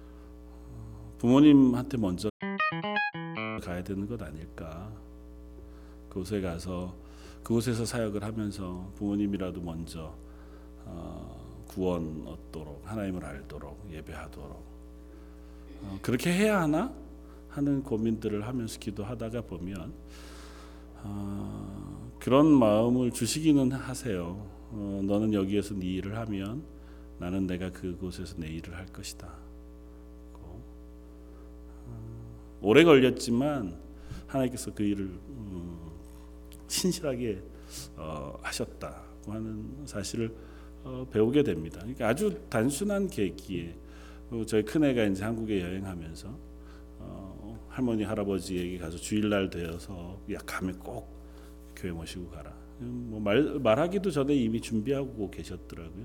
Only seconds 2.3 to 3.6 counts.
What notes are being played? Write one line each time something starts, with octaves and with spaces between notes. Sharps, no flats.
G3
D#5
E3
G#3
G#5
E3
A2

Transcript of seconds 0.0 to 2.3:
부모님한테 먼저